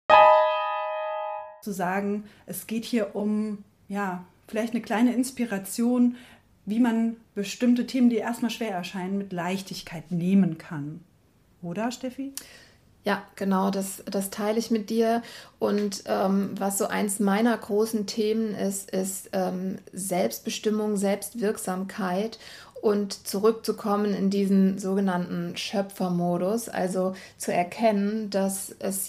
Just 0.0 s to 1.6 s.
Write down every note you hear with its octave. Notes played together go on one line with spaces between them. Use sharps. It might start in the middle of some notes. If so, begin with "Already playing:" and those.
D#5 G#5 A5 B5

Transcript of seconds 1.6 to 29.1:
zu sagen, es geht hier um, ja, vielleicht eine kleine Inspiration, wie man bestimmte Themen, die erstmal schwer erscheinen, mit Leichtigkeit nehmen kann. Oder, Steffi? Ja, genau, das, das teile ich mit dir. Und ähm, was so eins meiner großen Themen ist, ist ähm, Selbstbestimmung, Selbstwirksamkeit und zurückzukommen in diesen sogenannten Schöpfermodus, also zu erkennen, dass es